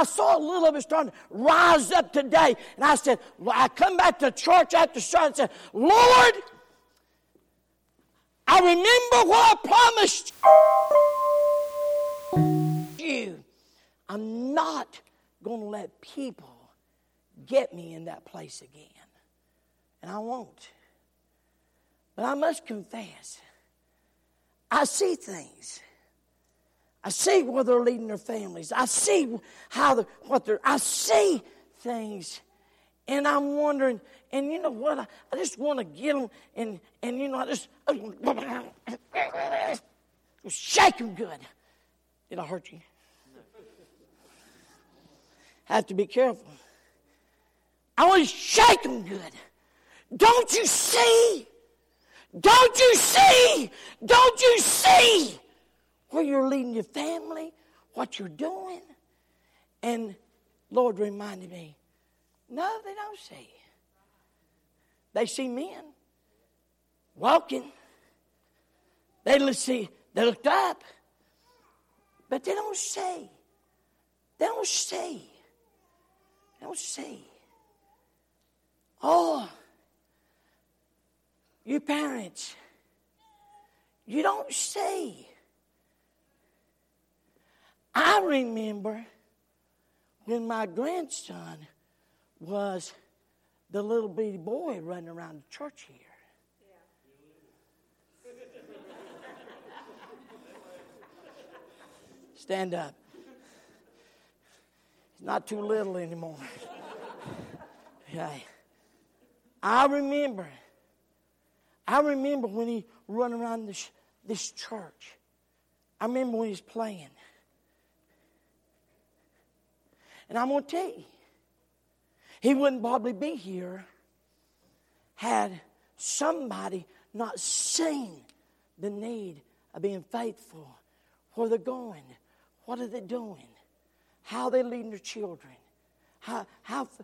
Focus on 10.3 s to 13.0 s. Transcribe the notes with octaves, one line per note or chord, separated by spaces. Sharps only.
D#5 E5 G5 C6 C#6
D5 C6
D#3 F#4